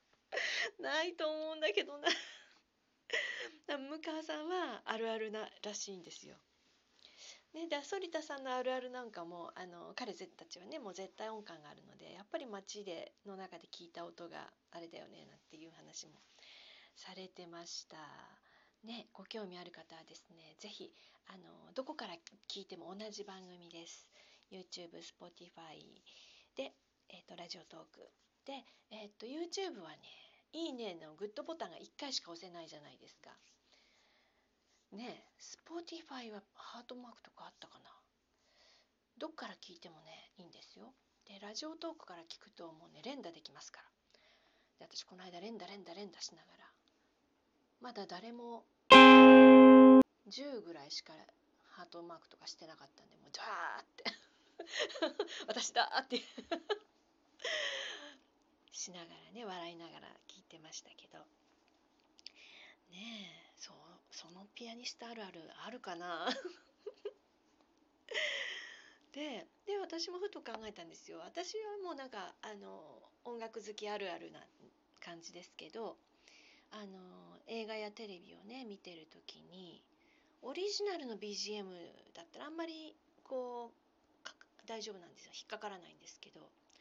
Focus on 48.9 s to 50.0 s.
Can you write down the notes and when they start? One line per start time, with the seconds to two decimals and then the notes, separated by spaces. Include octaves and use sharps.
48.92 C4 G#4 C5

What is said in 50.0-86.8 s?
10ぐらいしか ハートマークとかしてなかったんでもうジャーって。私だって。しながらね笑いながら聞いてましたけど。ねえそそのピアニストあるあるあるかな。でで私もふと考えたんですよ。私はもうなんかあの音楽好きあるあるな感じですけどあの映画やテレビをね見てる時に オリジナルの BGM だったらあんまりこう大丈夫なんですよ引っかからないんですけど